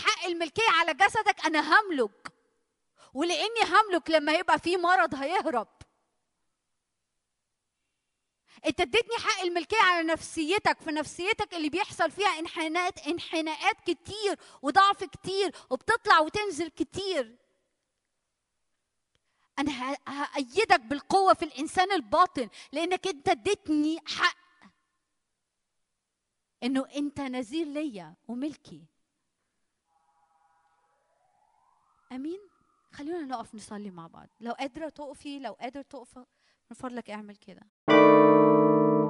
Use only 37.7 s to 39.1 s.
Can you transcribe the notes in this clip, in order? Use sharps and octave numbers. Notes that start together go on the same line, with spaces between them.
D#3 A3 D4 B5 D6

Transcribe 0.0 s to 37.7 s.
حق الملكية على جسدك أنا هملك. ولأني هملك لما يبقى في مرض هيهرب. انت اديتني حق الملكية على نفسيتك في نفسيتك اللي بيحصل فيها انحناءات انحناءات كتير وضعف كتير وبتطلع وتنزل كتير. أنا ه- هأيدك بالقوة في الإنسان الباطن لأنك انت اديتني حق. إنه أنت نذير ليا وملكي. آمين؟ خلونا نقف نصلي مع بعض. لو قادرة تقفي لو قادر تقف من فضلك اعمل كده.